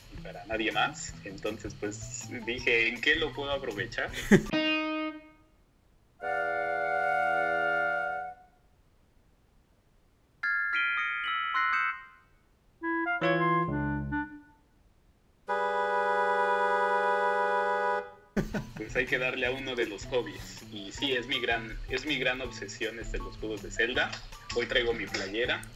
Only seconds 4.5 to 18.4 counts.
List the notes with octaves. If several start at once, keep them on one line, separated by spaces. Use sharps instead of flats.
D#4
E2 D5 F5 F#5
F6 G#6 A6 C7
F6 B6 C7 D7 D#7 G7
D#6 A#6 C#7
E6 B6 F#7
C6 E6 F#6 A#6 C7
D#6 G6 C#7 E7
E4
F5
E3 F4 C#5 G#6
C6
C#2 D4
D4
G3 G#4 B4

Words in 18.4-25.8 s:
pues hay que darle a uno de los hobbies. Y sí, es mi gran, es mi gran obsesión este, los juegos de Zelda. Hoy traigo mi playera.